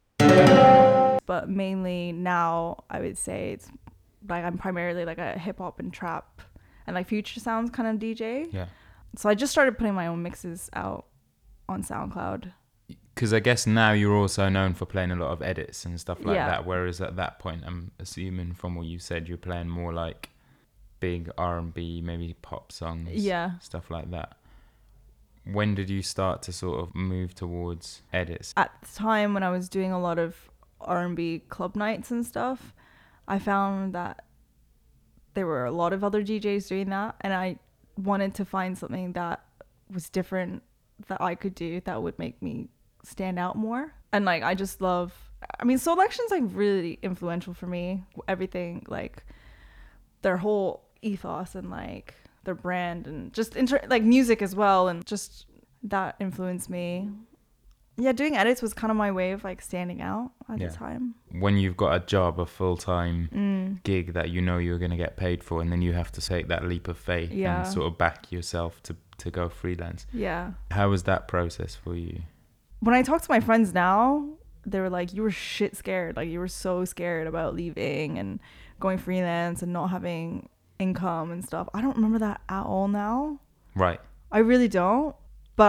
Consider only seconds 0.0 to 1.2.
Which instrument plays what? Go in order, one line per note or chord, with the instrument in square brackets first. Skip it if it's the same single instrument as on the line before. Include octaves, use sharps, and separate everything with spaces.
[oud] D3
F#3
C#3
C4